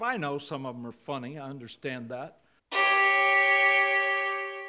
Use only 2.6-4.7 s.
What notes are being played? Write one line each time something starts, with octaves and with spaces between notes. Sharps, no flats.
G4 C#5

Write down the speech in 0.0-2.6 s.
I know some of them are funny, I understand that.